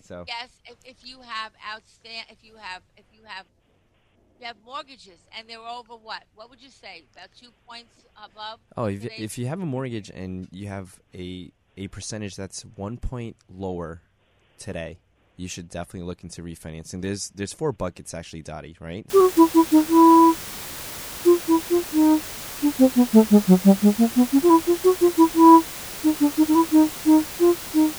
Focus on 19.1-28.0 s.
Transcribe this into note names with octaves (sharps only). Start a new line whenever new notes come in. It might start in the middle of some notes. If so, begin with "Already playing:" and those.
G4
F#4
E4
E4
D#4
E4
F4
E4
F4
D#4
D4
C4
B3
A3
G#3
F#3
G3
G#3
A#3
B3
C#4
F4
E4
F4
F#4
F4
E4
E4
D#4
D4
D#4
D#4
E4
D#4
D#4
F4
D#4